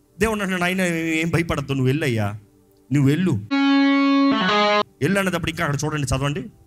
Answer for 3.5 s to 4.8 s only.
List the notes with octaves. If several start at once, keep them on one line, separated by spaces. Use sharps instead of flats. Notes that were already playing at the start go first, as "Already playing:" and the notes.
Already playing: C#4
A3
F#3
G#3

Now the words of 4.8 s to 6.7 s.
వెళ్ళు ఇంకా అక్కడ చూడండి చదవండి.